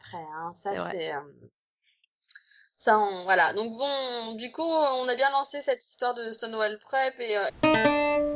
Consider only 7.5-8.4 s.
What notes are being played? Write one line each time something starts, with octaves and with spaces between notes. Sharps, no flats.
D#4
A3
D4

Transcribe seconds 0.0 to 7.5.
près, hein. Ça, C'est euh, ça, on- voilà. Donc bon, du coup, on a bien lancé cette histoire de Stonewall Prep et, euh,